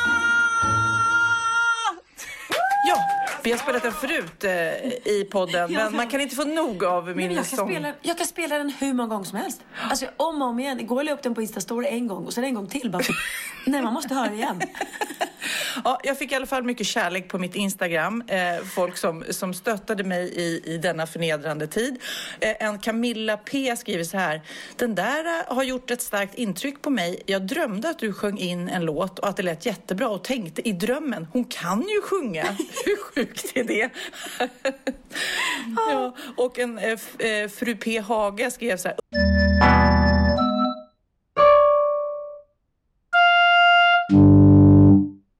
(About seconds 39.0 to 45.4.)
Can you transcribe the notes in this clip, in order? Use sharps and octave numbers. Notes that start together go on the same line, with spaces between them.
D#2 G3 A6
B2 E3 B3
G#3 B3 E6
C#5 D5 C#6
F5
G2 D3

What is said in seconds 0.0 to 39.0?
Vi har spelat den förut eh, i podden, men man kan inte få nog av min jag, kan sång. spela, jag kan spela den hur många gånger som helst. Alltså om och om igen. Igår la jag upp den på Insta-story en gång och sen en gång till. Bara, nej, man måste höra igen. Ja, jag fick i alla fall mycket kärlek på mitt Instagram. Eh, folk som, som stöttade mig i, i denna förnedrande tid. Eh, en Camilla P skriver så här. Den där eh, har gjort ett starkt intryck på mig. Jag drömde att du sjöng in en låt och att det lät jättebra och tänkte i drömmen, hon kan ju sjunga. Hur sjukt är det? ja, och en eh, eh, fru P Haga skrev så här.